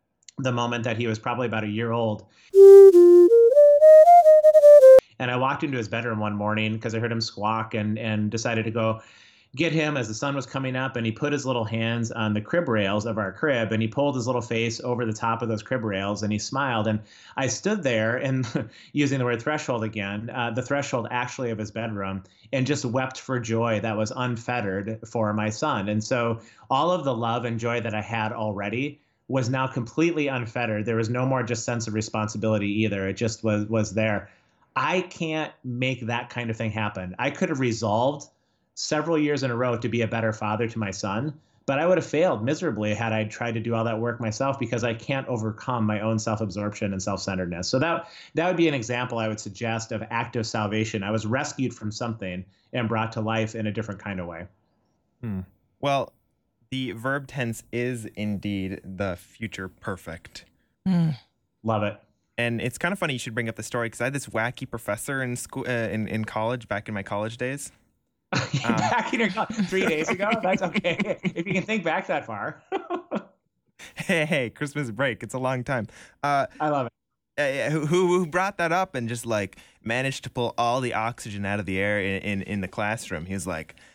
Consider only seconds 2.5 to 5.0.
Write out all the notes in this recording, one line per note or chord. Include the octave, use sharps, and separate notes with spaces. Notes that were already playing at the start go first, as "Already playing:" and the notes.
G4
F4
A#4
C5
D5
D#5
F5
D#5
D#5
D#5
D5
C5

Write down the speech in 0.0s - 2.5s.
the moment that he was probably about a year old.